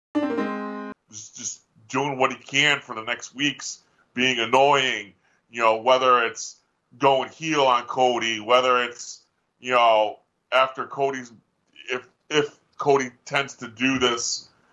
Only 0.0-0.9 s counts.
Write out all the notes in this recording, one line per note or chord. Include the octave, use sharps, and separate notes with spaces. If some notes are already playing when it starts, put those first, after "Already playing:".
D4
C4
A#3
G#3 C4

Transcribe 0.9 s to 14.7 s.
Just just doing what he can for the next weeks, being annoying. You know whether it's going heel on Cody, whether it's you know after Cody's if if Cody tends to do this